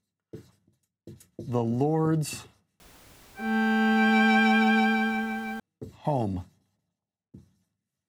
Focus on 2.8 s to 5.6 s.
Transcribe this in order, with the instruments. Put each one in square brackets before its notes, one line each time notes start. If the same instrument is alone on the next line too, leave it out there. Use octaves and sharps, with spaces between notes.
[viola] A3 G5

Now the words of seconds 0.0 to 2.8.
the Lord's